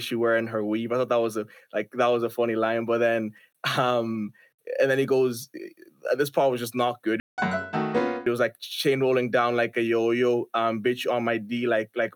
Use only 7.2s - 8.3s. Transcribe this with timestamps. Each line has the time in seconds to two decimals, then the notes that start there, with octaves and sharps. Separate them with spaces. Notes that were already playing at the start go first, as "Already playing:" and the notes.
7.38 F#2 F#5
7.51 E5 F#6
7.73 D#3 A3 F#4
7.93 A#3 B3 C#4 F4